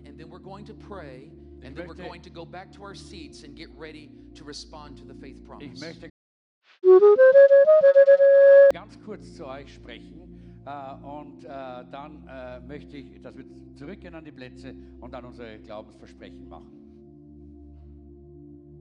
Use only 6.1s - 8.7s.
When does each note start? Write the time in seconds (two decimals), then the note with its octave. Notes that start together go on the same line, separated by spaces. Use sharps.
6.85 F#4
7.01 G#4
7.17 C5
7.33 C#5
7.50 C#5
7.66 D#5
7.82 C#5
7.95 C#5
8.07 C#5
8.19 C#5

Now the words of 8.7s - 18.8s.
ganz kurz zu euch sprechen und äh, dann äh, möchte ich, dass wir zurückgehen an die Plätze und dann unsere Glaubensversprechen machen.